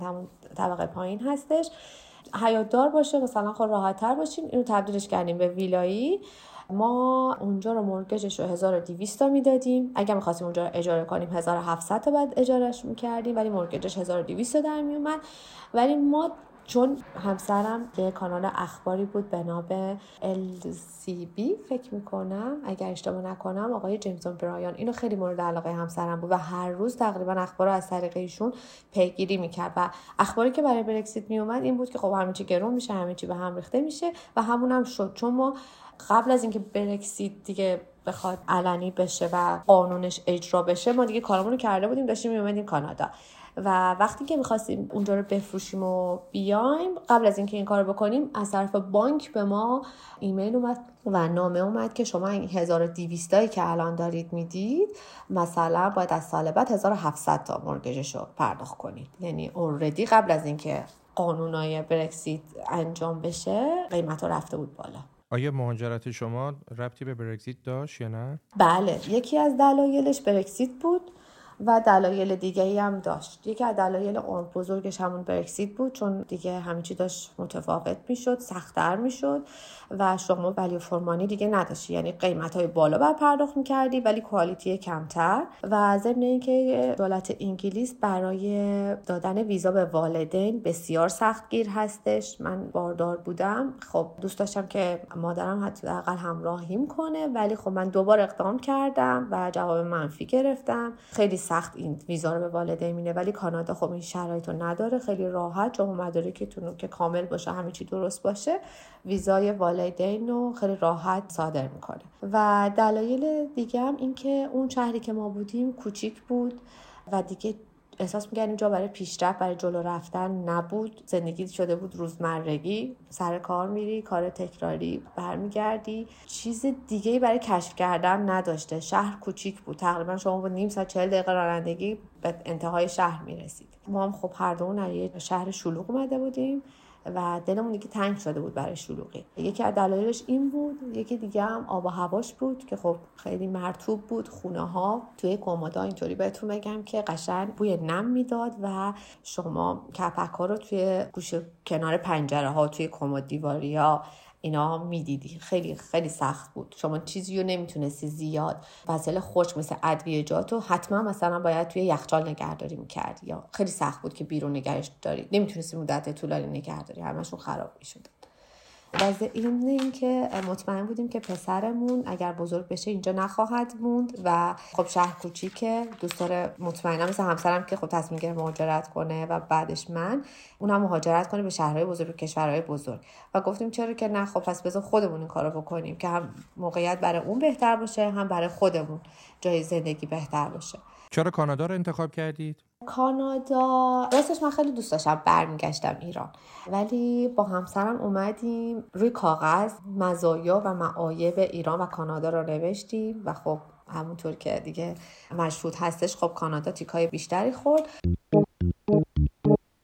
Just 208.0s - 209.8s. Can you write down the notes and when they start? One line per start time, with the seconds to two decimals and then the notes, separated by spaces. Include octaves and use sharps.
208.04 F2
208.33 D#3 G#3
208.61 F2
208.88 D#3 G#3
209.16 D2
209.45 D3 G#3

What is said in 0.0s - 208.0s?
همون طبقه پایین هستش. حیاتدار باشه مثلا خود راحت تر باشیم. اینو تبدیلش کردیم به ویلایی. ما اونجا رو مرگجش رو 1200 تا می‌دادیم. اگر می‌خواستیم اونجا رو اجاره کنیم 1700 تا بعد اجارهش می‌کردیم ولی مرگجش 1200 تا در میومد ولی ما چون همسرم به کانال اخباری بود به نام LCB فکر می‌کنم. اگر اشتباه نکنم آقای جیمزون برایان. اینو خیلی مورد علاقه همسرم بود و هر روز تقریبا اخبار رو از طریق ایشون پیگیری می‌کرد. و اخباری که برای برکسیت میومد این بود که خب همه چی گرون میشه همه چی به هم ریخته میشه و همون هم شد. چون ما قبل از اینکه برکسیت دیگه بخواد علنی بشه و قانونش اجرا بشه ما دیگه کارمون رو کرده بودیم داشتیم میومدیم کانادا. و وقتی که می‌خواستیم اونجا رو بفروشیم و بیایم قبل از اینکه این کار بکنیم از طرف بانک به ما ایمیل اومد و نامه اومد که شما این 1200 هایی که الان دارید می‌دید مثلا باید از سال بعد 1700 تا مرگجش رو پرداخت کنید. یعنی اوردی قبل از اینکه قانونای برکسیت انجام بشه قیمت رفته بود بالا. آیا مهاجرت شما ربطی به برکزیت داشت یا نه؟ بله یکی از دلایلش برکسیت بود. و دلایل دیگه هم داشت. یکی از دلایل بزرگش همون برکسیت بود چون دیگه همه چی داشت متفاوت می‌شد سختتر می‌شد و شما ولی فرمانی دیگه نداشتی. یعنی قیمت های بالا بر پرداخت می‌کردی ولی کوالیتی کمتر. و ضمن اینکه دولت انگلیس برای دادن ویزا به والدین بسیار سختگیر هستش. من باردار بودم. خب دوست داشتم که مادرم حداقل همراهیم کنه ولی خب من دوبار اقدام کردم و جواب منفی گرفتم. خیلی سخت این ویزا رو به والدین مینه ولی کانادا خب این شرایط رو نداره. خیلی راحت شما مدارکتون که کامل باشه همه چی درست باشه ویزای والدین رو خیلی راحت صادر می‌کنه. و دلایل دیگه هم این که اون شهری که ما بودیم کوچیک بود و دیگه احساس می‌کردیم جا برای پیشرفت برای جلو رفتن نبود. زندگی شده بود روزمرگی. سر کار میری کار تکراری برمیگردی. چیز دیگه برای کشف کردن نداشته. شهر کوچیک بود. تقریبا شما با نیم ساعت چهل دقیقه رانندگی به انتهای شهر می‌رسید. ما هم خب هر دومون شهر شلوغ اومده بودیم. و دلمون دیگه تنگ شده بود برای شلوغی. یکی از دلایلش این بود یکی دیگه هم آب و هواش بود که خب خیلی مرتوب بود. خونه ها توی کمودا اینطوری بهتون بگم که قشنگ بوی نم می‌داد و شما کپک ها رو توی گوشه کنار پنجره ها توی کمد دیواری ها اینا می‌دیدی. خیلی خیلی سخت بود. شما چیزی رو نمی‌تونستی زیاد وسایل خشک مثل ادویجات و حتما مثلا باید توی یخچال نگهداری می‌کردی یا خیلی سخت بود که بیرون نگهش داری. نمی‌تونستی مدت طولانی نگهداری. همشون خراب می‌شد. و این اینکه مطمئن بودیم که پسرمون اگر بزرگ بشه اینجا نخواهد موند و خب شهر کوچیکه. دوست داره مطمئنم مثل همسرم که خب تصمیم گرفت مهاجرت کنه و بعدش من اونم مهاجرت کنه به شهرهای بزرگ و کشورهای بزرگ. و گفتیم چرا که نه خب پس بذار خودمون این کارو بکنیم که هم موقعیت برای اون بهتر باشه هم برای خودمون جای زندگی بهتر باشه. چرا کانادا رو انتخاب کردید؟ کانادا راستش من خیلی دوست داشتم برمیگشتم ایران. ولی با همسرم اومدیم روی کاغذ مزایا و معایب ایران و کانادا رو نوشتیم و خب همونطور که دیگه مشهود هستش خب کانادا تیکای بیشتری خورد.